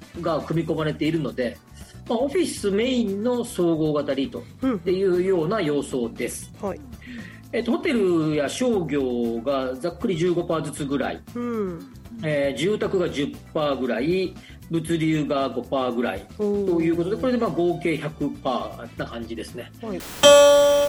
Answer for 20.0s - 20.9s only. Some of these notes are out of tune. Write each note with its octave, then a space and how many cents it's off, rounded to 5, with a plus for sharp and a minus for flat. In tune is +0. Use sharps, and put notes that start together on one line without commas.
D4 -40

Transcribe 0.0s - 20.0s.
が組み込まれているので、まあ、オフィスメインの総合型リートっていうような様相です、うん、はい。えっと、ホテルや商業がざっくり15%ずつぐらい、うん えー、住宅が10%ぐらい 物流が5%ぐらいということでこれでまあ合計100%な感じですね、はい。